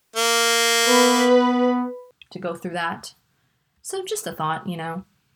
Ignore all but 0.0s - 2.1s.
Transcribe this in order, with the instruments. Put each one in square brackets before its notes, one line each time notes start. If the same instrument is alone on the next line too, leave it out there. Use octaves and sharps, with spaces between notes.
[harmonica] A#3
[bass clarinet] B3 [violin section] B4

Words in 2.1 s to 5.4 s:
to go through that. So just a thought, you know.